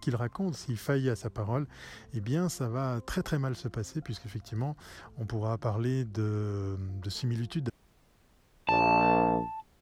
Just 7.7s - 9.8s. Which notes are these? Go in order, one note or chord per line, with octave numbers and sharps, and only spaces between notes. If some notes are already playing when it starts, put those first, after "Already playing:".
A#1 A5